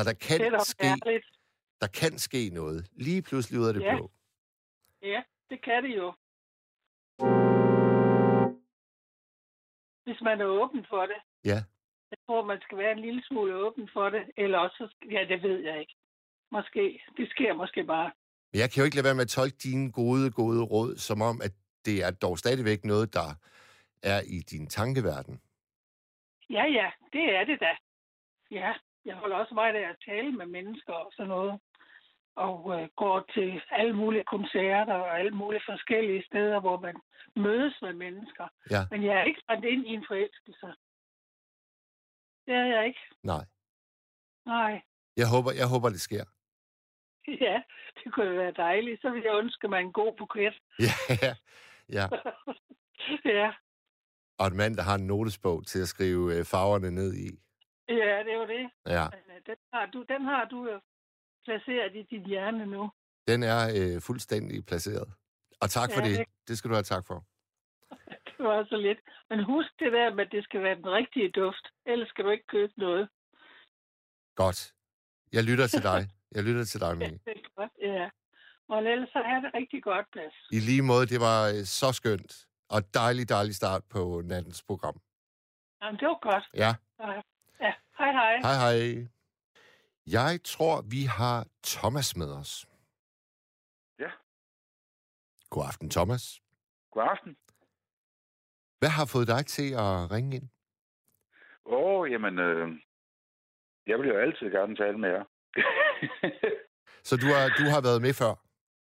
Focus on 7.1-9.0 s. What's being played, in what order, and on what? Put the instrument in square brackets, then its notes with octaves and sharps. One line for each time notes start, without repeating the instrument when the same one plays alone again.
[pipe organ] B2 F#3 G#3 C4 G4 A#4